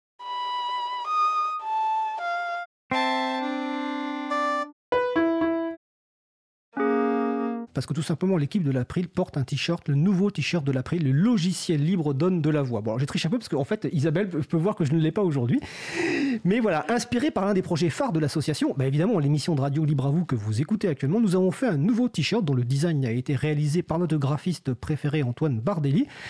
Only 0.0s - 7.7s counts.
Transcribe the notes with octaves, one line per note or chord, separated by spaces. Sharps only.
B5
D#6
A5
F5
C4 E5 A5
D4
D5
B4
E4
E4
A#3 C#4 G#4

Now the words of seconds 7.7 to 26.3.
Parce que tout simplement l'équipe de l'April porte un t-shirt, le nouveau t-shirt de l'April, le logiciel libre donne de la voix. Bon, j'ai triché un peu parce qu'en fait Isabelle peut voir que je ne l'ai pas aujourd'hui. Mais voilà, inspiré par l'un des projets phares de l'association, bah évidemment l'émission de radio Libre à vous que vous écoutez actuellement, nous avons fait un nouveau t-shirt dont le design a été réalisé par notre graphiste préféré Antoine Bardelli.